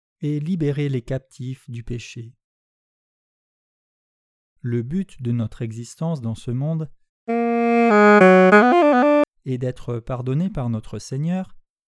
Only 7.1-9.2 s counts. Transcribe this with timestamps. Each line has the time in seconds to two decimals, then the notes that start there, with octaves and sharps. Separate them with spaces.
7.29 A#3
7.90 G#3
8.21 F#3
8.52 G#3
8.62 B3
8.72 F4
8.82 D4
8.93 B3
9.03 D4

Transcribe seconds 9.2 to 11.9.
est d'être pardonné par notre Seigneur